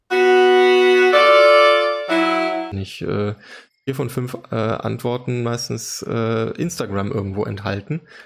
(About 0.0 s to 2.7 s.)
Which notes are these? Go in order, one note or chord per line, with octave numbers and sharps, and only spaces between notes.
B3 F#4
F4 A4 D5
F#3 E4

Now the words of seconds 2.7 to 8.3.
nicht, äh, vier von fünf äh, Antworten meistens äh, Instagram irgendwo enthalten.